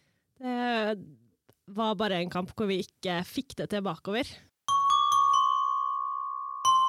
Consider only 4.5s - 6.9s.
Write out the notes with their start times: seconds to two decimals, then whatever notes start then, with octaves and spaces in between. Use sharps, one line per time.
4.68 C#6
4.90 D6
5.12 C#6
5.34 C6
6.65 C6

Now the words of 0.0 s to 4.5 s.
det var bare en kamp hvor vi ikke fikk det til bakover.